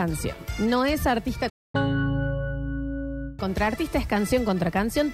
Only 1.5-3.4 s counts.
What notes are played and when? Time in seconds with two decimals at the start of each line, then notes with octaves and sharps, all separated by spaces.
1.74 A1 C#3 C#4 C#5 F#6